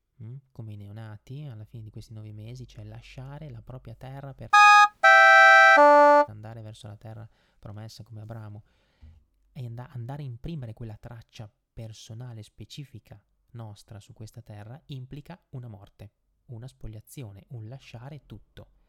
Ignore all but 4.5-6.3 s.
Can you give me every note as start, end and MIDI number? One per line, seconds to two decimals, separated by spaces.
4.53 4.84 80
4.53 4.84 87
5.04 5.76 76
5.04 5.76 79
5.77 6.21 62